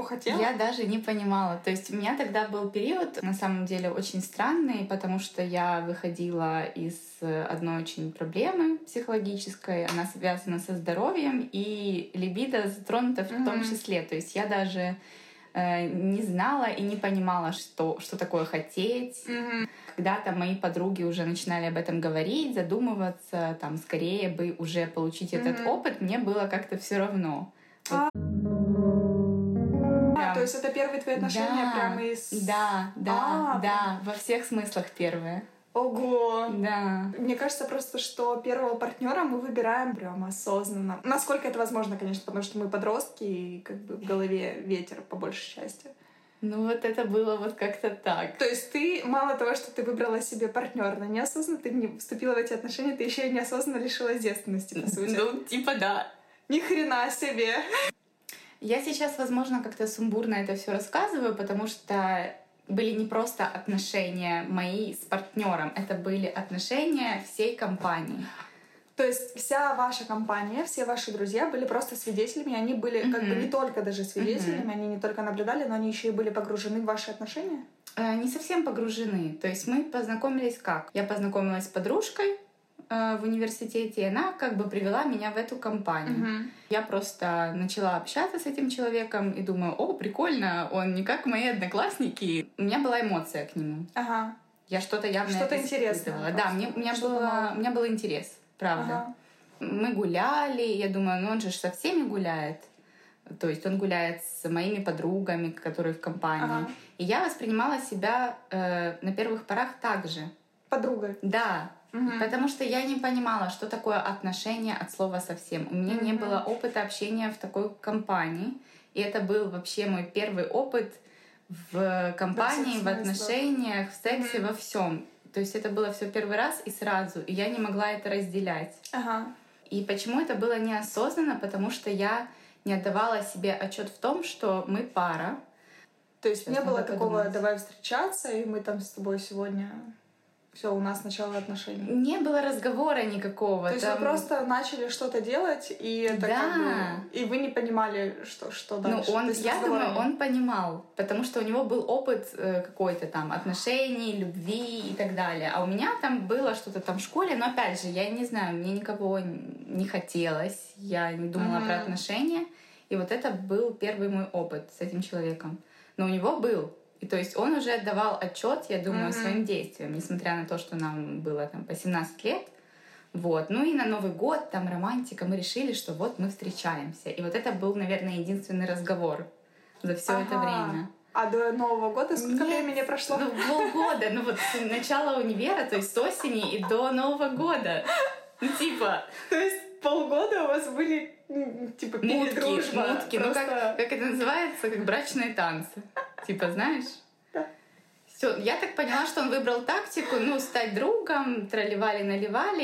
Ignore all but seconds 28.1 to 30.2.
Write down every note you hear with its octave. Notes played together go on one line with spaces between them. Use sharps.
F2 D#3 G#3
G3
G#3
G3
G3
G#3
G2 D#3 G3
F2 C3 F3 A#3
C#4
C#4
C4